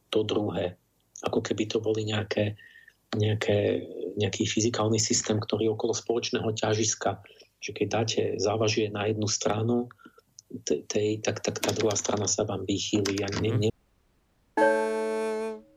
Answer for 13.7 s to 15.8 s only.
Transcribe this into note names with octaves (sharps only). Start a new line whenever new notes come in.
A3 D#4 C#5